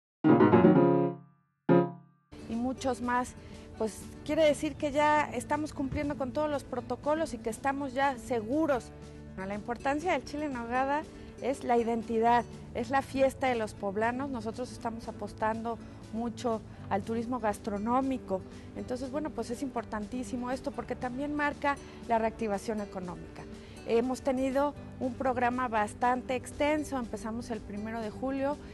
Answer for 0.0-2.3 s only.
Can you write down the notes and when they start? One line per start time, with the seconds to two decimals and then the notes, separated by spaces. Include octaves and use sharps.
0.24 D#3
0.28 A#2 C#3
0.40 G#2 B2
0.52 F#2 A#2
0.64 D#3 F#3
0.75 C#3 F3
1.69 C#3 F3